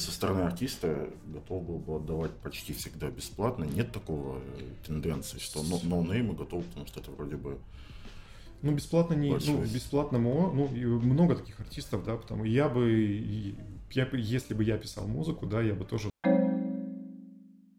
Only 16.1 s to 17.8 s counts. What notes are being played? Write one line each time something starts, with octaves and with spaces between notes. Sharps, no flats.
F#3 G#3 C4 D#4 C5 C#5